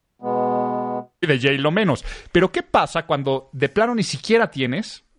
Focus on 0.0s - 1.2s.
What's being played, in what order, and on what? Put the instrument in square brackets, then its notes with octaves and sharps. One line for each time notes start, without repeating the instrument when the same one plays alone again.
[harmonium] B2 G#3 B3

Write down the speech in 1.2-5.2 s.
y de Jay lo menos. Pero ¿qué pasa cuando de plano ni siquiera tienes